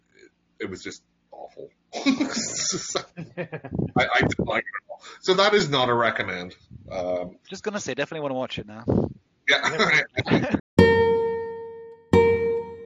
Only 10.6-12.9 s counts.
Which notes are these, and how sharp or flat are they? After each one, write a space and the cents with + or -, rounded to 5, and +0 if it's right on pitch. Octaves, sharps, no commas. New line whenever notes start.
A#4 -30
A#4 -15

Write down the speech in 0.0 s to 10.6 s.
it, it was just awful. I, I didn't like it at all. So that is not a recommend. Um, Just gonna say, definitely want to watch it now. yeah,